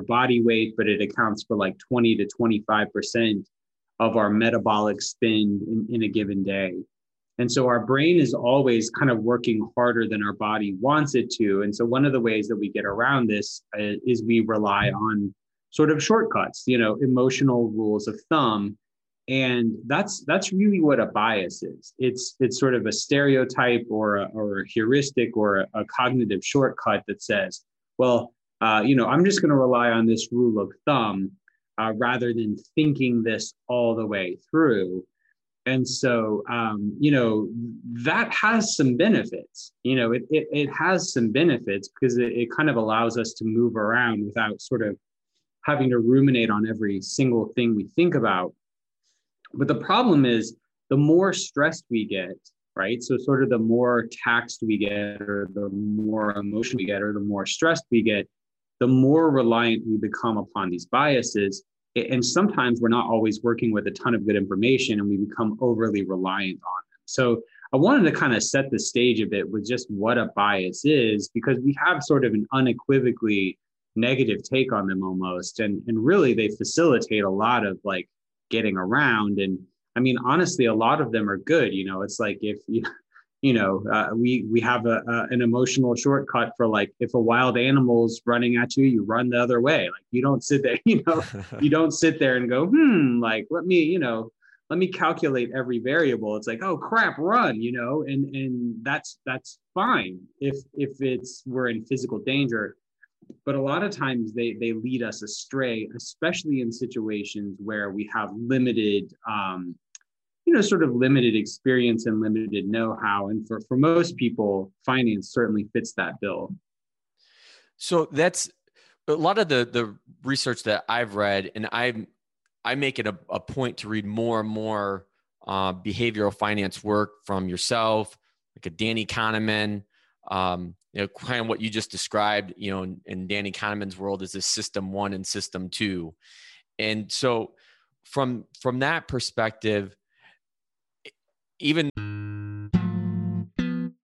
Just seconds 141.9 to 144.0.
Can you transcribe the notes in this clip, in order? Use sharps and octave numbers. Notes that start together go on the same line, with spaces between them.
G#2
G#2 F3 F#3 A3
F3 B3